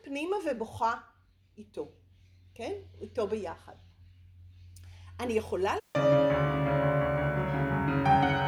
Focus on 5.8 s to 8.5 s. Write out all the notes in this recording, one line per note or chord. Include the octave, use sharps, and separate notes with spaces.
C#3 D5
C#3
D2
C#3
C#3
D2
D2
D2
F#3
C#3
F#2
C#3
F#2 G5
C#3 F#5